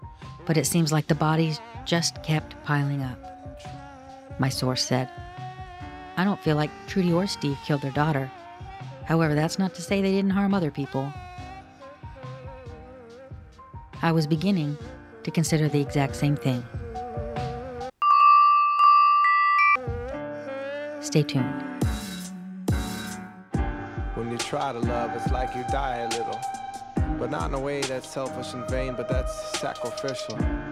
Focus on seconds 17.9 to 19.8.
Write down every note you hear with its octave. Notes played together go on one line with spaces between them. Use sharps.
D6
C#6
D6
D6
C#6
B6
D7